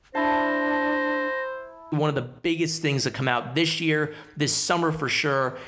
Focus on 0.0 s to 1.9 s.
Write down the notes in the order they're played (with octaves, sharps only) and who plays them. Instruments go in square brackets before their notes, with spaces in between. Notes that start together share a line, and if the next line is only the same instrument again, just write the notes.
[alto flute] D4 [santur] E4 A5 [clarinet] C5 [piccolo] A#6